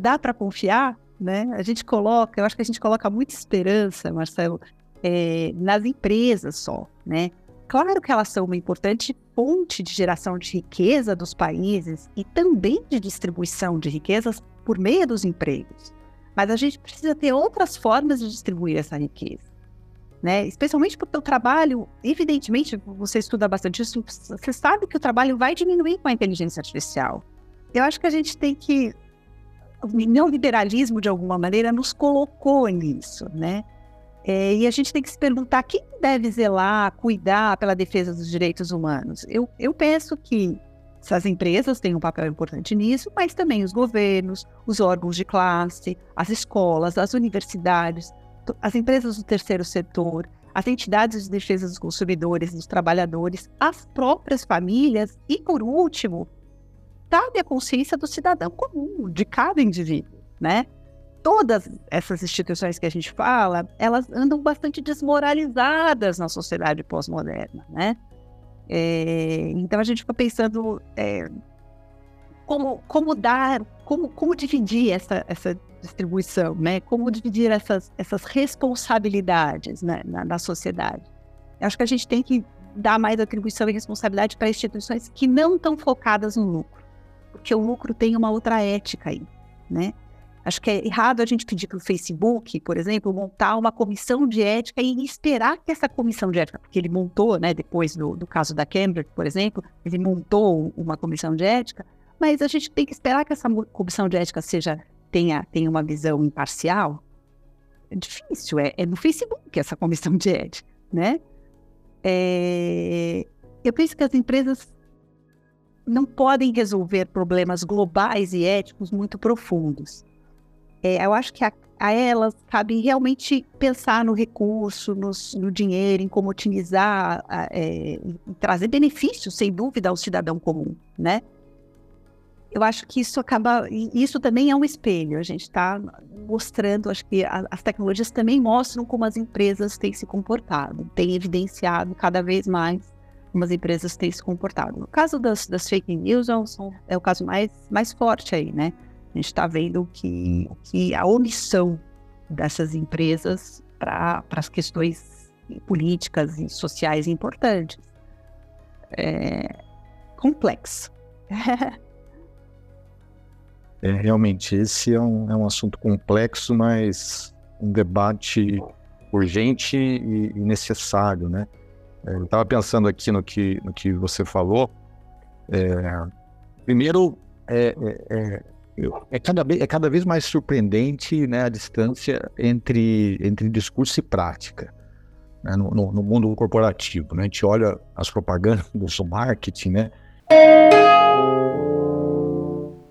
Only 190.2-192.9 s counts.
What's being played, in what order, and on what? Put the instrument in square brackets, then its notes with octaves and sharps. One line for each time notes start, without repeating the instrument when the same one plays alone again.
[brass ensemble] F#1 F5 [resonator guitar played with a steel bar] D#4
[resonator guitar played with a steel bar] G#4
[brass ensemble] C3
F2 D3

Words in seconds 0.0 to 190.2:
Dá para confiar, né? A gente coloca, eu acho que a gente coloca muita esperança, Marcelo, é, nas empresas só, né? Claro que elas são uma importante fonte de geração de riqueza dos países e também de distribuição de riquezas por meio dos empregos. Mas a gente precisa ter outras formas de distribuir essa riqueza. Né? Especialmente porque o trabalho, evidentemente, você estuda bastante isso, você sabe que o trabalho vai diminuir com a inteligência artificial. Eu acho que a gente tem que. O neoliberalismo, de alguma maneira, nos colocou nisso, né? É, e a gente tem que se perguntar quem deve zelar, cuidar pela defesa dos direitos humanos. Eu, eu penso que essas empresas têm um papel importante nisso, mas também os governos, os órgãos de classe, as escolas, as universidades, as empresas do terceiro setor, as entidades de defesa dos consumidores, dos trabalhadores, as próprias famílias e, por último, cabe a consciência do cidadão comum, de cada indivíduo, né? Todas essas instituições que a gente fala, elas andam bastante desmoralizadas na sociedade pós-moderna, né? É, então a gente fica pensando é, como, como dar, como, como dividir essa, essa distribuição, né? Como dividir essas, essas responsabilidades né, na, na sociedade. Eu acho que a gente tem que dar mais atribuição e responsabilidade para instituições que não estão focadas no lucro, porque o lucro tem uma outra ética aí, né? Acho que é errado a gente pedir para o Facebook, por exemplo, montar uma comissão de ética e esperar que essa comissão de ética, porque ele montou, né, depois do, do caso da Cambridge, por exemplo, ele montou uma comissão de ética, mas a gente tem que esperar que essa comissão de ética seja tenha, tenha uma visão imparcial. É difícil, é, é no Facebook essa comissão de ética, né? É, eu penso que as empresas não podem resolver problemas globais e éticos muito profundos. É, eu acho que a, a, elas cabe realmente pensar no recurso, nos, no dinheiro, em como otimizar, a, é, trazer benefícios, sem dúvida, ao cidadão comum, né? Eu acho que isso acaba, isso também é um espelho. A gente está mostrando, acho que a, as tecnologias também mostram como as empresas têm se comportado, têm evidenciado cada vez mais como as empresas têm se comportado. No caso das, das fake news, é, é o caso mais, mais forte aí, né? A gente está vendo que, que a omissão dessas empresas para as questões políticas e sociais importantes é complexo. é, realmente, esse é um, é um assunto complexo, mas um debate urgente e, necessário, né? É, eu estava pensando aqui no que, no que você falou. É, primeiro, é, é, é cada, vez, é cada vez mais surpreendente né, a distância entre, entre discurso e prática né, no, no, mundo corporativo. Né? A gente olha as propagandas do marketing, né?